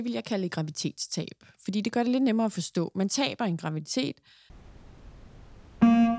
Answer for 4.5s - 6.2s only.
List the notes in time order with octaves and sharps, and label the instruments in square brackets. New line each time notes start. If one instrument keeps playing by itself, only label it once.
[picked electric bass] A#3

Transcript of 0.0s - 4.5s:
vil jeg kalde et graviditetstab. Fordi det gør det lidt nemmere at forstå. Man taber en graviditet,